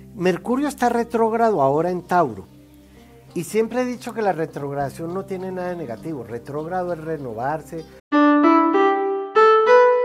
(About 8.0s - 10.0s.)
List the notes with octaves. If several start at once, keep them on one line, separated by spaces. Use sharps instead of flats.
D4
E4
G4
A4
B4